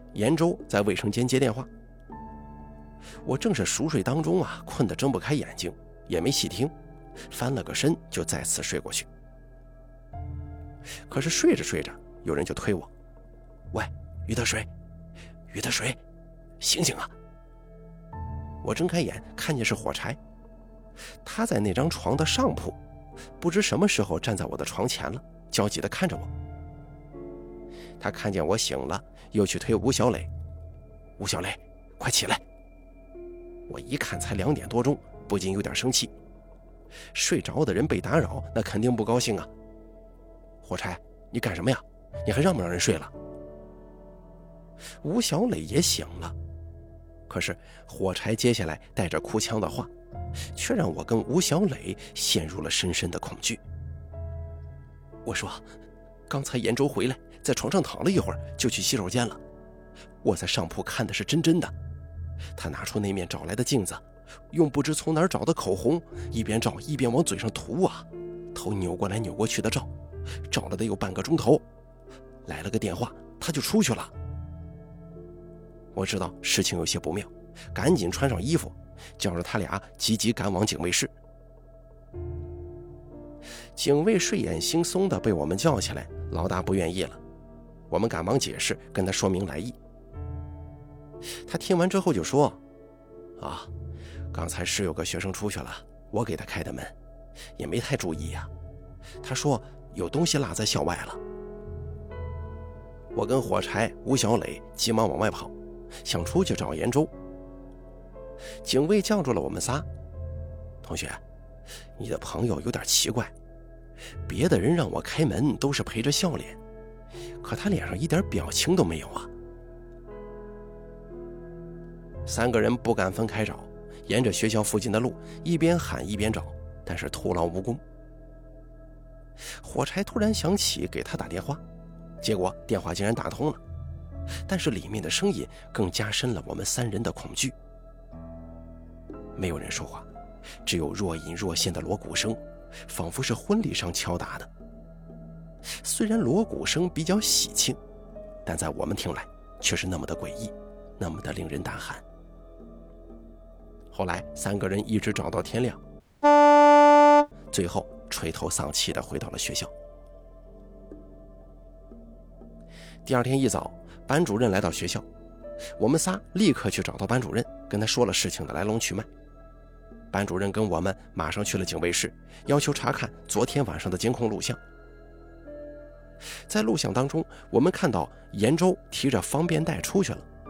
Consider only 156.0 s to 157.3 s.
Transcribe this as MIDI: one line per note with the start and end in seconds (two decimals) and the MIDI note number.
156.24 157.20 62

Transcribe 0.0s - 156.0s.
严州在卫生间接电话，我正是熟睡当中啊，困得睁不开眼睛，也没细听，翻了个身就再次睡过去。可是睡着睡着，有人就推我：“喂，于德水，于德水，醒醒啊！”我睁开眼，看见是火柴，他在那张床的上铺，不知什么时候站在我的床前了，焦急地看着我。他看见我醒了，又去推吴小磊。吴小磊，快起来！我一看才两点多钟，不禁有点生气。睡着的人被打扰，那肯定不高兴啊。火柴，你干什么呀？你还让不让人睡了？吴小磊也醒了，可是火柴接下来带着哭腔的话，却让我跟吴小磊陷入了深深的恐惧。我说。刚才延州回来，在床上躺了一会儿，就去洗手间了。我在上铺看的是真真的，他拿出那面找来的镜子，用不知从哪儿找的口红，一边照一边往嘴上涂啊，头扭过来扭过去的照，照了得有半个钟头。来了个电话，他就出去了。我知道事情有些不妙，赶紧穿上衣服，叫着他俩急急赶往警卫室。警卫睡眼惺忪的被我们叫起来。老大不愿意了，我们赶忙解释，跟他说明来意。他听完之后就说：“啊，刚才是有个学生出去了，我给他开的门，也没太注意呀。他说有东西落在校外了。”我跟火柴、吴小磊急忙往外跑，想出去找严州。警卫叫住了我们仨：“同学，你的朋友有点奇怪。”别的人让我开门都是陪着笑脸，可他脸上一点表情都没有啊！三个人不敢分开找，沿着学校附近的路一边喊一边找，但是徒劳无功。火柴突然想起给他打电话，结果电话竟然打通了，但是里面的声音更加深了我们三人的恐惧。没有人说话，只有若隐若现的锣鼓声。仿佛是婚礼上敲打的。虽然锣鼓声比较喜庆，但在我们听来却是那么的诡异，那么的令人胆寒。后来三个人一直找到天亮，